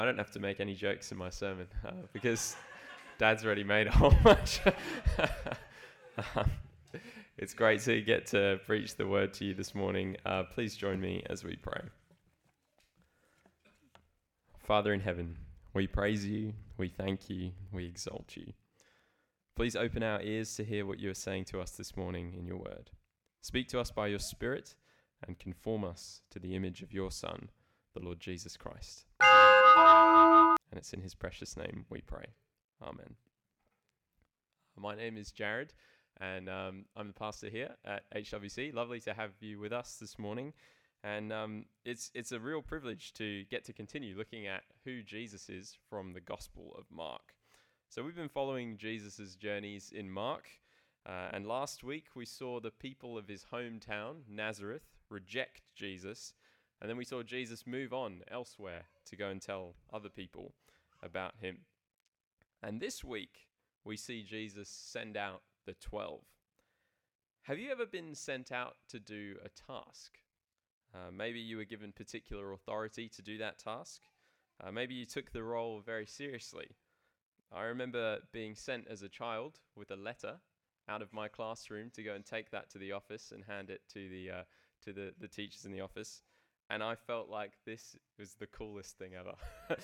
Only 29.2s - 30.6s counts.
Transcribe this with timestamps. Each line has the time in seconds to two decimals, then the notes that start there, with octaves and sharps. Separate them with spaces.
29.21 C5 G#5 D#6 F#6 C7 F7
29.76 E4 A5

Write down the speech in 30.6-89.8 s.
And it's in his precious name we pray. Amen. My name is Jared, and um, I'm the pastor here at HWC. Lovely to have you with us this morning. And um, it's, it's a real privilege to get to continue looking at who Jesus is from the Gospel of Mark. So we've been following Jesus' journeys in Mark. Uh, and last week we saw the people of his hometown, Nazareth, reject Jesus. And then we saw Jesus move on elsewhere to go and tell other people about him. And this week we see Jesus send out the 12. Have you ever been sent out to do a task? Uh, maybe you were given particular authority to do that task. Uh, maybe you took the role very seriously. I remember being sent as a child with a letter out of my classroom to go and take that to the office and hand it to the uh, to the, the teachers in the office. And I felt like this was the coolest thing ever.